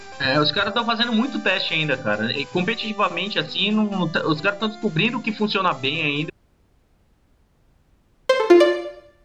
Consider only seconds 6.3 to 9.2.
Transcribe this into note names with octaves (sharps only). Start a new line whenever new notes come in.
C5
A4
F4
D5